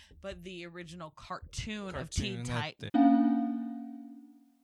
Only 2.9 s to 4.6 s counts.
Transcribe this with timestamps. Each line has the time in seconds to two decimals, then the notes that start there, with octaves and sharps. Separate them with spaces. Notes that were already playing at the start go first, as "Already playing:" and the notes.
2.94 A#3 C#4 D4 F5 F#5 G#5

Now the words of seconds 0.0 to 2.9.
but the original cartoon, of Teen Cartoon, that thing.